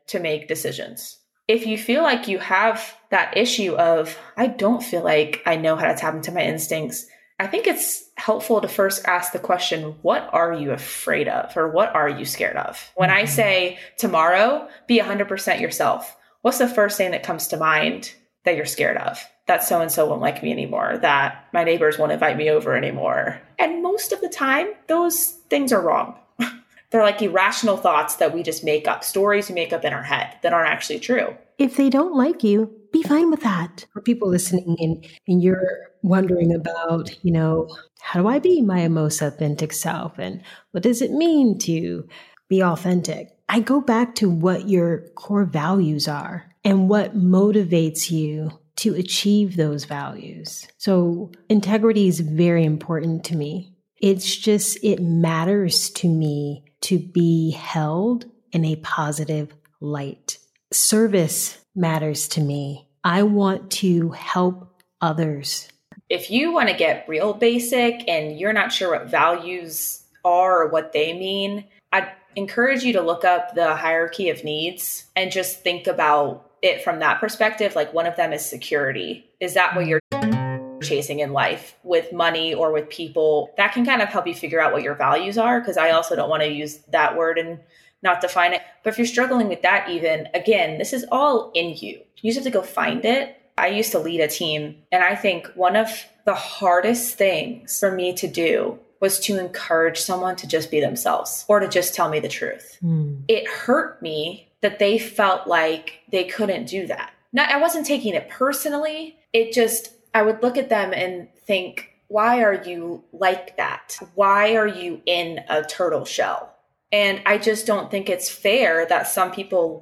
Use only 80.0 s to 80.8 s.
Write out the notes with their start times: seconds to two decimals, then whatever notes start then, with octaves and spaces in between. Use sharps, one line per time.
80.12 C#4
80.22 A3
80.32 C3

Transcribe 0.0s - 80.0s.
to make decisions. If you feel like you have that issue of, I don't feel like I know how to tap into my instincts, I think it's helpful to first ask the question, what are you afraid of or what are you scared of? When I mm-hmm. say tomorrow, be 100% yourself, what's the first thing that comes to mind that you're scared of? That so and so won't like me anymore, that my neighbors won't invite me over anymore. And most of the time, those things are wrong. They're like irrational thoughts that we just make up, stories we make up in our head that aren't actually true. If they don't like you, be fine with that. For people listening and, and you're wondering about, you know, how do I be my most authentic self? And what does it mean to be authentic? I go back to what your core values are and what motivates you to achieve those values. So integrity is very important to me. It's just, it matters to me to be held in a positive light. Service matters to me. I want to help others. If you want to get real basic and you're not sure what values are or what they mean, I'd encourage you to look up the hierarchy of needs and just think about it from that perspective. Like one of them is security. Is that what you're